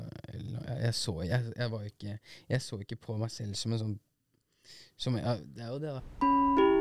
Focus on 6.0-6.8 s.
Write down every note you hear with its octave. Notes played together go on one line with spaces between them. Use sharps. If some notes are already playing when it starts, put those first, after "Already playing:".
C#4 B5
E4 G4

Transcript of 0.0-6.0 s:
Jeg, jeg så jeg, jeg var ikke Jeg så ikke på meg selv som en sånn som, ja, Det er jo det, da.